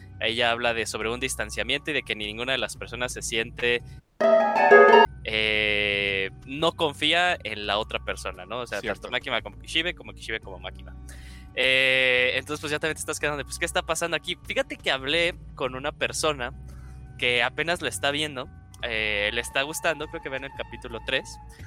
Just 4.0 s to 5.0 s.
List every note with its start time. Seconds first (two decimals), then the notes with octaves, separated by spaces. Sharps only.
4.21 D#5 E5
4.40 G#5
4.56 D5 F#5 G#5 A5
4.71 G#4 B4 C#5 F5
4.88 A4 A#5